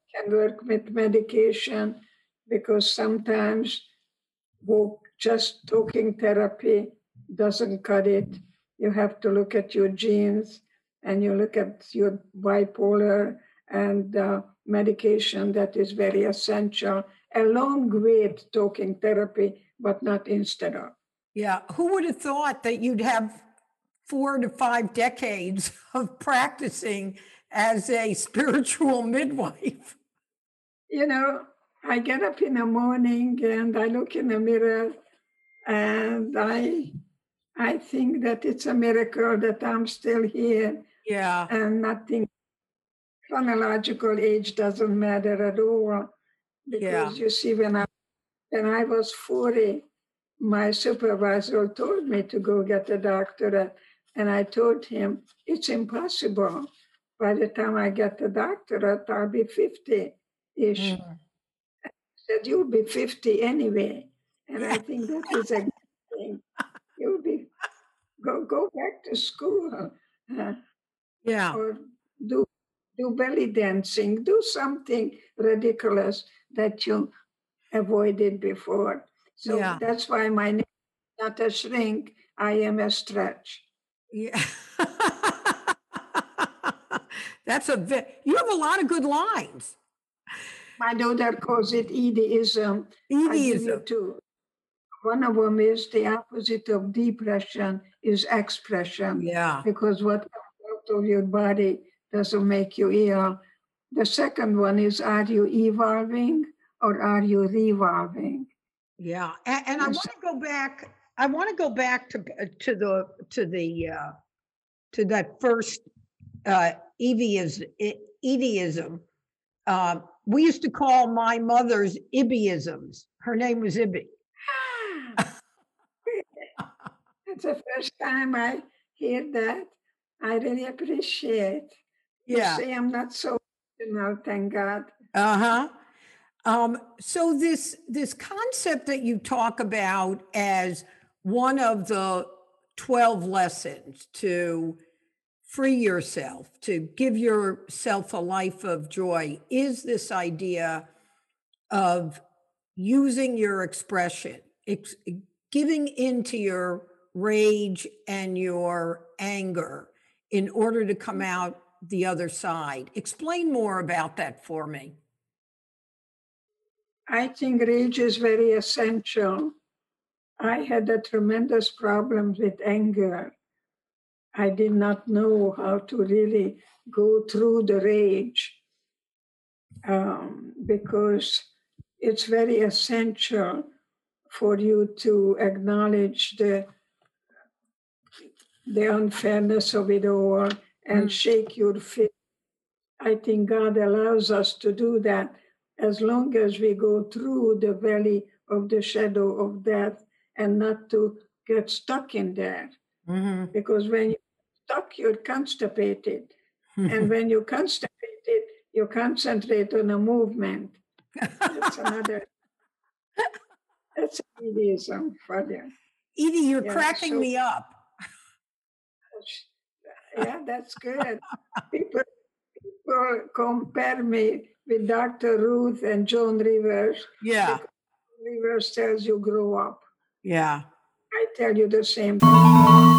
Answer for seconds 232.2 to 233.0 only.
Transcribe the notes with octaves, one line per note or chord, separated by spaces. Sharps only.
E3 B3 C#6
B5
A5
E3 B3 B5
C#6
C#6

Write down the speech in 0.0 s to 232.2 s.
can work with medication because sometimes just talking therapy doesn't cut it. You have to look at your genes and you look at your bipolar and uh, medication that is very essential, along with talking therapy, but not instead of. Yeah. Who would have thought that you'd have four to five decades of practicing as a spiritual midwife? You know, I get up in the morning and I look in the mirror and I I think that it's a miracle that I'm still here. Yeah. And nothing chronological age doesn't matter at all. Because yeah. you see when I when I was 40, my supervisor told me to go get a doctorate. And I told him, it's impossible. By the time I get the doctorate, I'll be 50 ish. Mm. said, You'll be 50 anyway. And I think that is a good thing. You'll be, go, go back to school. Uh, yeah. Or do, do belly dancing, do something ridiculous that you avoided before. So yeah. that's why my name is not a shrink, I am a stretch. Yeah. That's a bit, you have a lot of good lines. My daughter calls it Edieism. Um, Edieism. Too. One of them is the opposite of depression is expression. Yeah. Because what comes out of your body doesn't make you ill. The second one is are you evolving or are you revolving? Yeah, and, and I want to go back. I want to go back to to the to the uh, to that first uh. Uh, we used to call my mother's Ibbyisms. Her name was Ibby. It's the first time I hear that. I really appreciate. Yeah. You see, I'm not so know. thank God. Uh huh. Um, so this this concept that you talk about as one of the 12 lessons to free yourself, to give yourself a life of joy, is this idea of using your expression, ex- giving into your rage and your anger in order to come mm-hmm. out the other side. Explain more about that for me. I think rage is very essential. I had a tremendous problem with anger. I did not know how to really go through the rage um, because it's very essential for you to acknowledge the the unfairness of it all and mm. shake your fist. I think God allows us to do that as long as we go through the valley of the shadow of death and not to get stuck in there. Mm-hmm. Because when you're stuck, you're constipated. and when you're constipated, you concentrate on a movement. That's another, that's Edieism for you. Edie, you're yeah, cracking so, me up. yeah, that's good. people, people compare me with Dr. Ruth and Joan Rivers. Yeah. Rivers tells you grow up. Yeah. I tell you the same